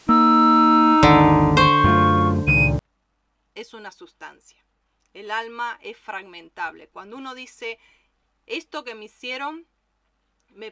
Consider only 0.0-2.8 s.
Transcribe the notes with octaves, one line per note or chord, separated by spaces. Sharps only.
A#3 D#4 E6
G#1 D#2 D3
C5 C#6
F#2 A3 F4
C#2 A#2 D#3 D#7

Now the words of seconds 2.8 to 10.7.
es una sustancia. El alma es fragmentable. Cuando uno dice, esto que me hicieron me